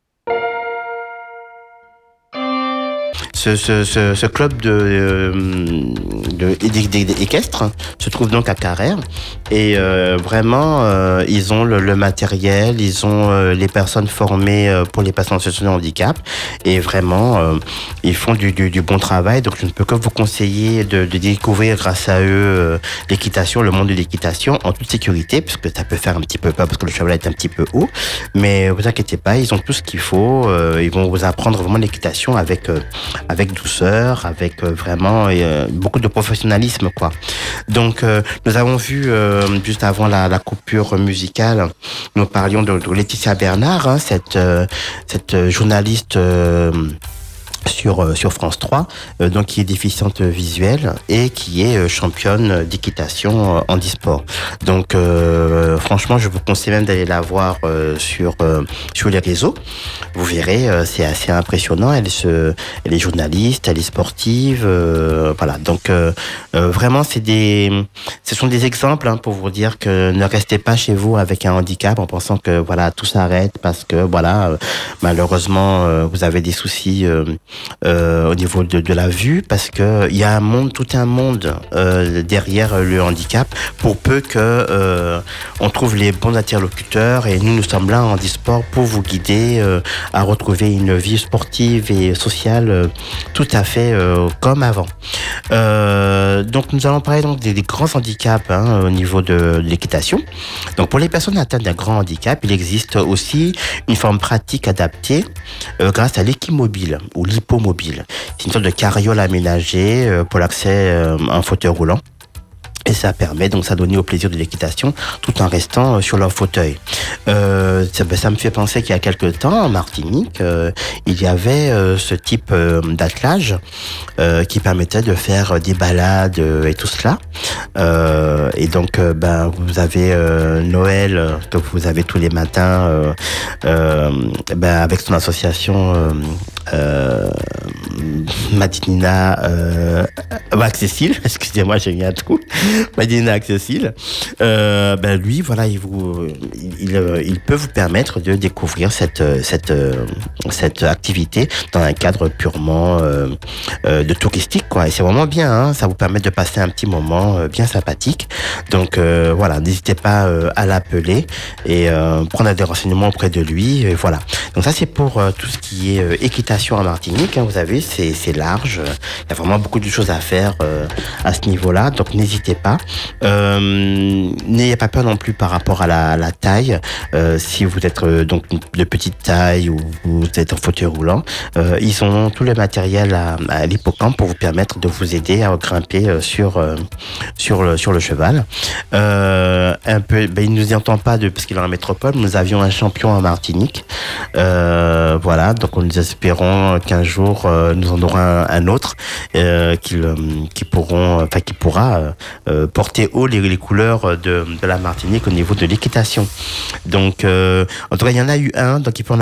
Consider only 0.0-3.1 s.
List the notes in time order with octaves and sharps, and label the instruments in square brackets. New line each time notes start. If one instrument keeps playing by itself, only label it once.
[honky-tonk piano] A#4 F5
[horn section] C4 [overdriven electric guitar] D5